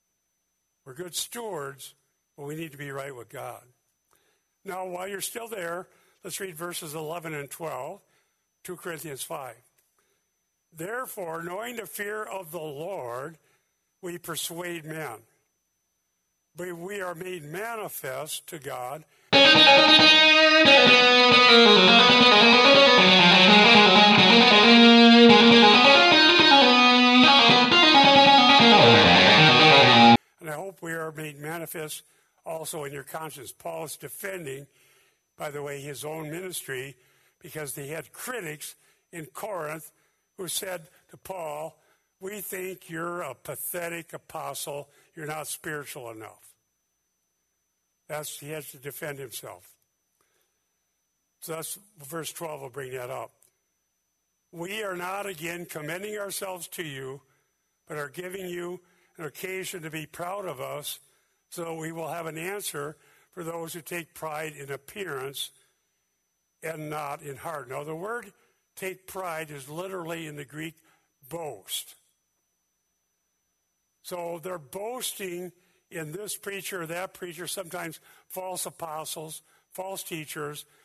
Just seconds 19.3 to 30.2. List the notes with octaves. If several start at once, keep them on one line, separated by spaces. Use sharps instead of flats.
C#4
D#4
D#4
C#4
D#4
D#4
D#4
C#4
B3
B3
B3
A#3
G#3
F#3
A#3
B3
B3
B3
G#3
A#3
B3
C#4
C#4
B3
F#3
F#3
F3
F#3
G#3
A#3
G#3
F#3
G#3
F#3
A#3
B3
G#3
A#3
G#3
A#3
A#3
G#3
B3
C#4
F4
D#4
F4
D#4
C#4
B3
D#4
C#4
A#3
B3
F4
D#4
C#4
C#4
C#4
C#4
B3
C#4
A#3
G#3
A#2
G#2
F2
F#2
G#2
D#3
B2
D#3
C#3
B2
A#2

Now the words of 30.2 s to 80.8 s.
and I hope we are made manifest also in your conscience. Paul is defending, by the way, his own ministry because he had critics in Corinth who said to Paul, We think you're a pathetic apostle. You're not spiritual enough. That's, he has to defend himself. So that's verse 12 will bring that up. We are not again commending ourselves to you, but are giving you an occasion to be proud of us, so we will have an answer for those who take pride in appearance and not in heart. Now, the word take pride is literally in the Greek boast. So they're boasting in this preacher or that preacher, sometimes false apostles, false teachers,